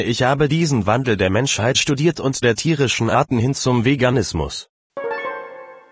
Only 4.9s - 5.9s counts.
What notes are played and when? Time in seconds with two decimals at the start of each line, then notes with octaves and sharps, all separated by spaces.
4.97 C#5
5.04 A#4
5.11 A5
5.18 C#6
5.25 C5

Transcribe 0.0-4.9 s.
ich habe diesen Wandel der Menschheit studiert und der tierischen Arten hin zum Veganismus.